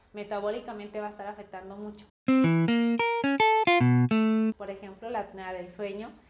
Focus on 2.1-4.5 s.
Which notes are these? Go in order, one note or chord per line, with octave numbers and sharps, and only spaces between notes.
C4
E3
A#3
A#4
C#4
A4
F4
B2
A3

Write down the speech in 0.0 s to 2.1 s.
metabólicamente va a estar afectando mucho.